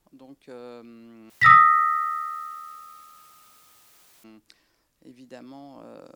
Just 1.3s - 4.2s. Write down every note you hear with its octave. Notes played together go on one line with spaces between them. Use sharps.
D#6 E6 A#6 B6